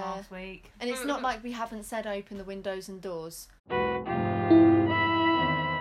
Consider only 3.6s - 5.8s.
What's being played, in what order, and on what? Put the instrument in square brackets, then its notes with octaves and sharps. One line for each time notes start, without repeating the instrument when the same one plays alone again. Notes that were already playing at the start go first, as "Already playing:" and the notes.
[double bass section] F1 C2 [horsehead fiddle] F#4 B4
[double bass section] F1 G#2 [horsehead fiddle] F4 G4
[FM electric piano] E4
[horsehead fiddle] E5 B5
[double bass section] E2 D#3 C4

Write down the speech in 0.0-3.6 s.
from last week. and it's not like we haven't said open the windows and doors.